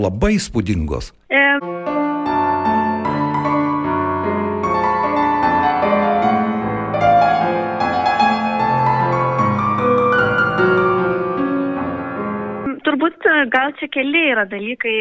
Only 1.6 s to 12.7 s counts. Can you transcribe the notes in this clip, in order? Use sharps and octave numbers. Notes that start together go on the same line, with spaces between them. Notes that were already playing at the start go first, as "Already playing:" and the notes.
Already playing: F3 C#6
D4
F#2 A5
A3 A5
D3 B5
B5
D4 C#6
F#2
G#3
F3 C#6
A5
B5
D4 C#6
A5
B5
F2 A5
F#5
G#3 D5
F5
A2 F#5
A1
D5
A1 F5
G#5
F#5
F3
F2 G#5
F#5
G#5
A3 G#5
F1 A5
A5
B5
F3
C#6
G#2 C#6
D6
B3 D6
D6
F#6
A1 F6
F6
F#3 F6
D6
F3
C#4
F2
G#3